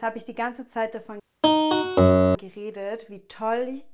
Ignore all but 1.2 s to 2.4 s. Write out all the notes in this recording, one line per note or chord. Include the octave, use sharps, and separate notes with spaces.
D#4
F#4
F#2